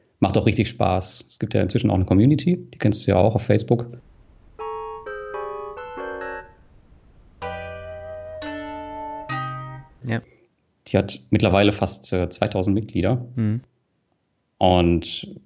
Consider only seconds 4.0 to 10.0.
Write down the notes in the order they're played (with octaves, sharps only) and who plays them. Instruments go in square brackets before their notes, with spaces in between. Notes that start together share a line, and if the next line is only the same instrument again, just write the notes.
[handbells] A4 G#5 A#5 C#6
G#4 C5 E6 G6
G4 G#4 D5 G#5 B5 C#6
B4 A5 C6 E6 F#6
C#4 F#4 A#4 C5 D5 G6
C#5 A5 E6 F#6 G#6 A#6
[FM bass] F2 [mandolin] G4 B4 D5 [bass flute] D#5
[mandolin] D4 A4
[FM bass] C3 [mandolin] D#4 G4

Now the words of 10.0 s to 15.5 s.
Ja. Die hat mittlerweile fast äh, 2000 Mitglieder. Mhm. Und